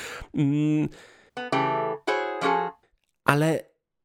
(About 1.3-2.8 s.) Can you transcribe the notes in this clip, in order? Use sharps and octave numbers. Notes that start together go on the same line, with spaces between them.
B3
C#3 E3 A3 G4
E4 F#4 G#4 C5 C#5
F3 C#4 F#4 G#4 A4